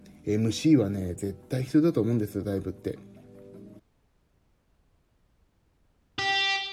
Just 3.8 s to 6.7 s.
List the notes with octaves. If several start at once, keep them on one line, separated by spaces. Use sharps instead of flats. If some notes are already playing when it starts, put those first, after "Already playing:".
G4